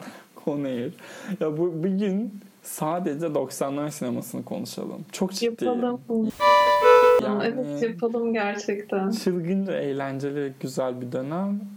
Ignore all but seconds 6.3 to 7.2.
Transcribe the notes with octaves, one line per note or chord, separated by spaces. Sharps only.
D5 B5
A4 B4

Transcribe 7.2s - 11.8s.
Yani- Evet yapalım gerçekten. Çılgınca eğlenceli güzel bir dönem.